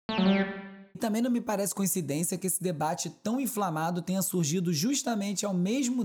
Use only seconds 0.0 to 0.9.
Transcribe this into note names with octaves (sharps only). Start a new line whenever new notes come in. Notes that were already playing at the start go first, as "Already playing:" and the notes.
A3
F#3
G3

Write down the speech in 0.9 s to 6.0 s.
também não me parece coincidência que esse debate tão inflamado tenha surgido justamente ao mesmo